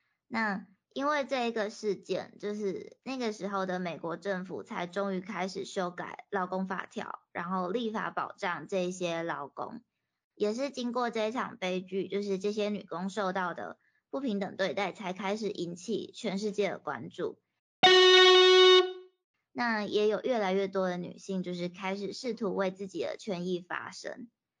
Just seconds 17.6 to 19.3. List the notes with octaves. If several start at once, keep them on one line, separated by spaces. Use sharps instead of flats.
F#4 F#5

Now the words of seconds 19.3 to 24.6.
那也有越来越多的女性，就是开始试图为自己的权益发声。